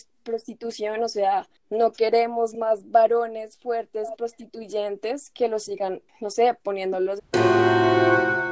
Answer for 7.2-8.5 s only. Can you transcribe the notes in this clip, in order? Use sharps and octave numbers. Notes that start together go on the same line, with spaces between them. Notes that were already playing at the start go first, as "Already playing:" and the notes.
A2 C3 F3 F#4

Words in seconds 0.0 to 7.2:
prostitución, o sea, no queremos más varones fuertes prostituyentes que los sigan, no sé, poniéndolos